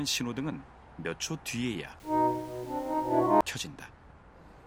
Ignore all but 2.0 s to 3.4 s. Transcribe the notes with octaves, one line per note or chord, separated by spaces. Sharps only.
B2 D#4
B2
C4 D4
D#4
B2
D4 E4
F#4
G#3 D#4 F4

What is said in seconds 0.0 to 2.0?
신호등은 몇초 뒤에야